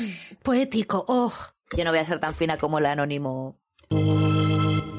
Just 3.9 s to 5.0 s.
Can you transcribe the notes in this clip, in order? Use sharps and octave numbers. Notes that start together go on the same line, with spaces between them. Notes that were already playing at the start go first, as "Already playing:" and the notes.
G#2 D#3 C6 E6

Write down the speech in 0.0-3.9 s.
Poético, oh. Yo no voy a ser tan fina como el anónimo